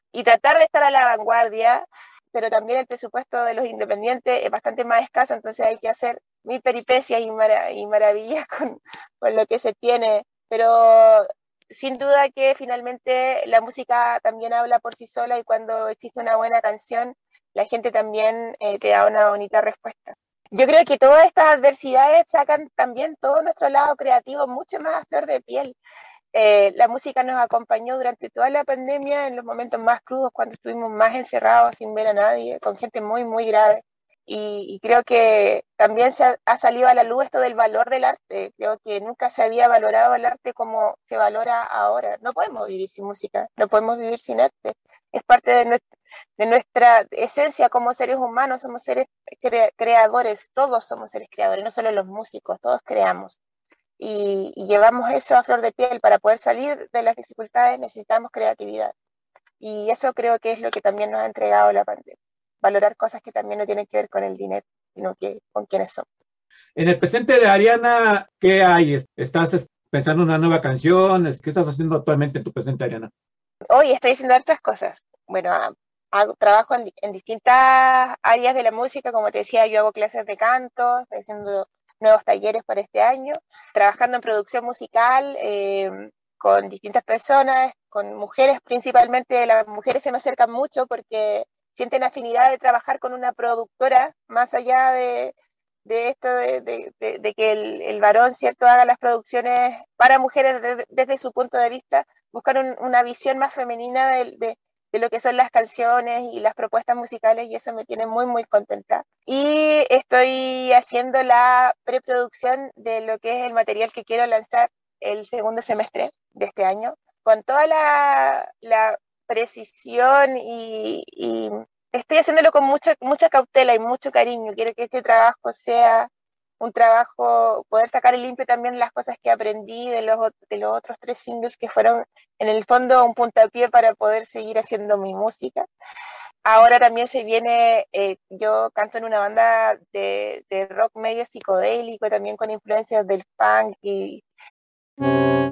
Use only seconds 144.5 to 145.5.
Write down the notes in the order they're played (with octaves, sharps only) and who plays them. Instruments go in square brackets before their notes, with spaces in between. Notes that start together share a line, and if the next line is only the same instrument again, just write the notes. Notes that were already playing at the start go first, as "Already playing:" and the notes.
[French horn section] F#2 C3 [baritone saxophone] C#4